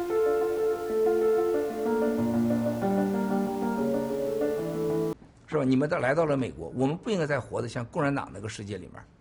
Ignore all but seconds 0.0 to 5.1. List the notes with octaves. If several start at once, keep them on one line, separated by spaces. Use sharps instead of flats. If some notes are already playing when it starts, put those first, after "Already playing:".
Already playing: F4
A4
D4
F4
A4
A4
A3
F4
A4
F4
D4
A3
A#3
D4
A#2
A#2
D4
D4
G3
D4
A#3
G3
G3
A#3
C#3
D4
C#3
A3
D4
E3
A3
E3